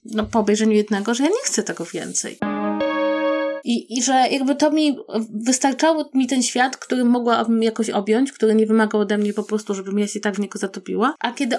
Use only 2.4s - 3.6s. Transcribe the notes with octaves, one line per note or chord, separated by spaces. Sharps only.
G#3 D4
D#4
C#5